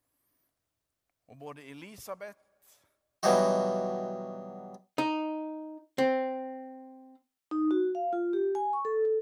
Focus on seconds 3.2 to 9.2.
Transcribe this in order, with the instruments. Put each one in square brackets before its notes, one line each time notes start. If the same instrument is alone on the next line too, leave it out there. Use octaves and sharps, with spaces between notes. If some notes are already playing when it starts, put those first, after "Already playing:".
[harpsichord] B2 E3 F#3 G3 D#4 F#4
[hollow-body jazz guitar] D#4
C4
[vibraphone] D#4
F#4
F5
F4
G4
G#5
C#6
A4
A4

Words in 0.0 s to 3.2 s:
Og både Elisabeth